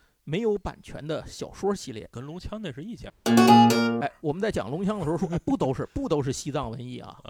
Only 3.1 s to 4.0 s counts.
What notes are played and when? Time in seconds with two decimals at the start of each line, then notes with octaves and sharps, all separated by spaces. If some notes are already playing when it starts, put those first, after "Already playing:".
3.26 A#2
3.37 F#4
3.47 A#2 G#4
3.70 A#2 A#4